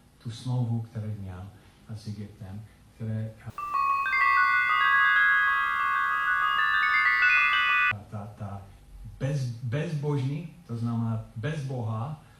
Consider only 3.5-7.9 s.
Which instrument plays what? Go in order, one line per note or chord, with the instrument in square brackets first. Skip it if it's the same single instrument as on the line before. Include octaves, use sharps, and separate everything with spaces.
[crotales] D6
C#6
C#6
G6
C7
D6 B6
F#6
F#6
D#6
G#6
G6
G#6
D#6 G6
F6 G#6
C#6
C#6
D6
D6
G6
D#6
F#6
D#6
D6 A6
G6
C#7
G6 C7
D6 B6
F#6 E7
D#7
D6
G6 F#7
D6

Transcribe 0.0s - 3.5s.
tu smlouvu, kterou měl s Egyptem, které